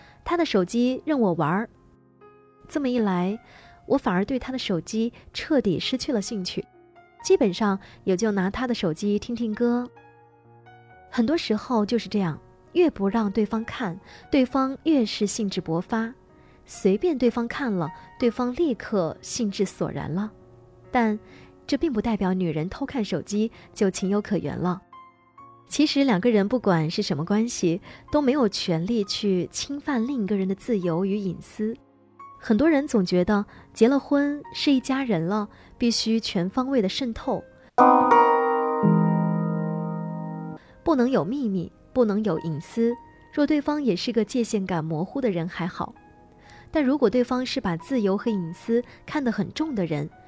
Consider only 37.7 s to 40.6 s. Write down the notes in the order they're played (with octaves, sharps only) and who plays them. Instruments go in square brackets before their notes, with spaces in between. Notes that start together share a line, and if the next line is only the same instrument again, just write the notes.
[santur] B3 C4 D#4 [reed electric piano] F#5 D6
[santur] A#4 [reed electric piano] C#6
[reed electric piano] E3 G#3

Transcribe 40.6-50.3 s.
不能有秘密，不能有隐私。若对方也是个界限感模糊的人还好，但如果对方是把自由和隐私看得很重的人，